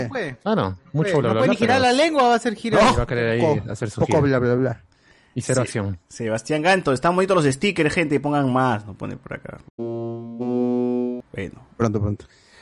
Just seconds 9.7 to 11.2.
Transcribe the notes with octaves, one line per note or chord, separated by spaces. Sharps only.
A#2
B2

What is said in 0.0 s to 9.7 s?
no puede. Claro, mucho bla, no bla, puede ni girar pero- la lengua, va a hacer girar. No, va a querer ahí Poco- hacer su poco gira. bla bla bla. Y cero acción. Sebastián Ganto, están bonitos los stickers, gente, pongan más, no pone por acá.